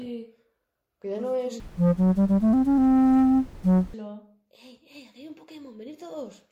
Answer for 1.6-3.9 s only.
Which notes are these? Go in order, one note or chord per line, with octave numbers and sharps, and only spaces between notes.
F3
F#3
G3
G3
A3
C4
C#4
C4
F#3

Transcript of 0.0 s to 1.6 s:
Sí. Que ya no es.